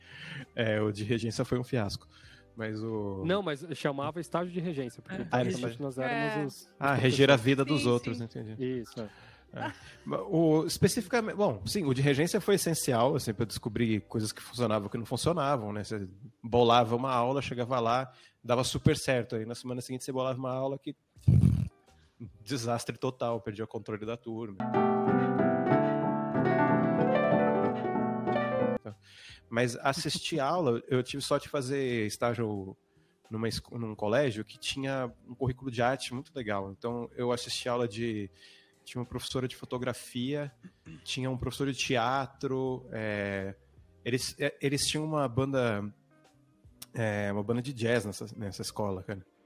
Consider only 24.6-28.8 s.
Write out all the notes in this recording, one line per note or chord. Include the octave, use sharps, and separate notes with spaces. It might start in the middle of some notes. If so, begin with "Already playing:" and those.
Already playing: B2 A3
B2 A3 G4
C3 G3 B3
C3 G3 B3 E4
F#4
D3 A3 E4
D3 A3
C3 E3 A3 E4
F#4
E4
D4
C3 E3 A3 E4
E4
D3 F#3 A3 B4
C5
D5
E5
D3 F#3 A3 D5
B4
A4
G4
B2 A3 A4
F#4
B2 A3
B2 A3 F#4
D5
C5
B2 A3 B4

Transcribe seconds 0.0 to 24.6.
é, o de regência foi um fiasco. Mas o. Não, mas chamava estágio de regência, porque ah, nós éramos é. os. Ah, reger a vida dos sim, outros, sim. entendi. Isso, é. É. O, especificamente, bom, sim, o de regência foi essencial, assim, para descobrir coisas que funcionavam e que não funcionavam, né? Você bolava uma aula, chegava lá, dava super certo. Aí na semana seguinte você bolava uma aula que desastre total, perdi o controle da turma.